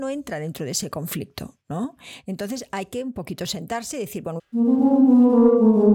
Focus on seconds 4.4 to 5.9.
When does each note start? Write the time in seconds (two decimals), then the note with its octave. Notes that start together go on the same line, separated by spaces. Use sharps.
4.53 A#3
4.66 C4
4.79 C#4
4.92 C4
5.06 B3
5.31 A#3
5.58 A3
5.74 G#3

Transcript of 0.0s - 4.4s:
no entra dentro de ese conflicto, ¿no? Entonces hay que un poquito sentarse y decir, bueno,